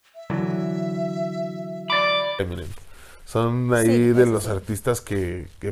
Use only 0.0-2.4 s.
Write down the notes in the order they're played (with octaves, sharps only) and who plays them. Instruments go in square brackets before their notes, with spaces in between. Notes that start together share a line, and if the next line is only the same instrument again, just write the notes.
[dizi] E5
[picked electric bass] D3 E3 F#3
[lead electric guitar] D5 B5 [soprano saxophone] D6